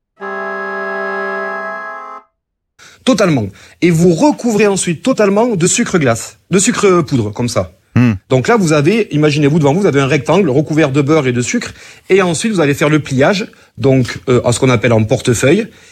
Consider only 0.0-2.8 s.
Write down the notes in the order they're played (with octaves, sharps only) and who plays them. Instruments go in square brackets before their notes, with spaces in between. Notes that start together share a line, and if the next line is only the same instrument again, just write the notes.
[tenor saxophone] G3 [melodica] A3 C4 G#4 [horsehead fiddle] E5 [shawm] G#5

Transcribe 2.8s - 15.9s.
totalement. Et vous recouvrez ensuite totalement de sucre glace, de sucre poudre, comme ça. Hmm. Donc là, vous avez, imaginez-vous devant vous, vous avez un rectangle recouvert de beurre et de sucre, et ensuite vous allez faire le pliage, donc euh, à ce qu'on appelle en portefeuille,